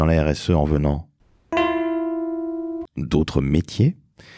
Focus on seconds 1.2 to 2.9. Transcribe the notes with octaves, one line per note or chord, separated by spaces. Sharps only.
E4 F4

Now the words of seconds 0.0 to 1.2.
la RSE en venant